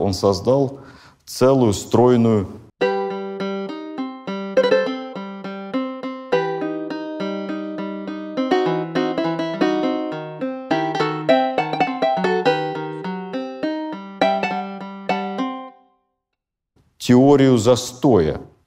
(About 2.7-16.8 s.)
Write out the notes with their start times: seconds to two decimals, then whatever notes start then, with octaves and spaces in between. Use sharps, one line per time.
2.81 G3 G4 B4
3.10 G3
3.40 G3
3.69 D#4
3.98 C4
4.27 G3
4.57 G3 C5
4.63 B4
4.71 A4 C5
4.86 C4
5.16 G3
5.44 G3
5.74 C4
6.03 C4
6.32 E3 G4 B4
6.61 D#4
6.90 D#4
7.20 G3
7.49 D#4
7.78 G3
8.07 D#4
8.37 C4
8.51 D#4 F#4
8.66 E3
8.95 C4 D#4 F#4
9.18 E4
9.24 E3
9.39 E4
9.54 G3
9.61 D#4 F#4
9.83 C4
10.12 D#3
10.41 C4
10.71 D#3 E4 G4
10.95 G4
11.00 D#3 F#4 A4
11.29 C4 E5 G5
11.58 D#3 F#5 A5
11.73 G5
11.80 F#5 A5
11.87 C4
12.02 E5 G5
12.17 F#3
12.24 F#4 A4
12.46 D#3 G4 B4
12.75 D#3
13.04 F#3
13.33 C4
13.63 D#4
13.92 G3
14.21 G3 E5 G5
14.43 F#5 A5
14.51 G3
14.81 G3
15.09 G3 F#5 A5
15.38 C4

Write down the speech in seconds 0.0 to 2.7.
он создал целую стройную